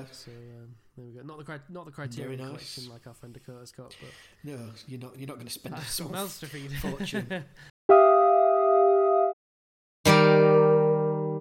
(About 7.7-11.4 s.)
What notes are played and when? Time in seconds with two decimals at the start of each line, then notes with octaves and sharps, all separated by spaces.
7.89 G4 E5 F5 D#6
10.05 D#3 G3 G4 A#4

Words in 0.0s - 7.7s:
set. So um, there we go. Not the cri- not the Criterion nice. collection like our friend Dakota's got, but No, you're not. You're not going to spend a sort of fortune.